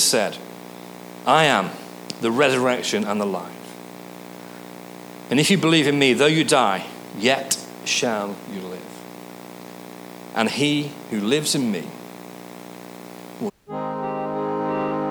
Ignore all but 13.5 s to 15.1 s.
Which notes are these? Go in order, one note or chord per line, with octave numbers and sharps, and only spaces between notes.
D#3 G#3 C4 D#4 G#4
G4
G#4
G4